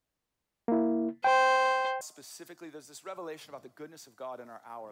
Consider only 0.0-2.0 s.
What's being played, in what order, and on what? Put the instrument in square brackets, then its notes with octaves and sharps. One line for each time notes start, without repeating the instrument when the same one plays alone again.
[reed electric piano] A#3 E4
[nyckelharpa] C5 [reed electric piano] G5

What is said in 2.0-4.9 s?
specifically, there's this revelation about the goodness of God in our hour,